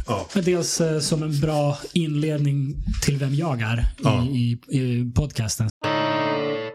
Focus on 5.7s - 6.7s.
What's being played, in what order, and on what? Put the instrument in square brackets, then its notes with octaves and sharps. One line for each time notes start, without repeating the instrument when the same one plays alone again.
[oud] D3 [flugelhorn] D#4 [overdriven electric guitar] A4 C#5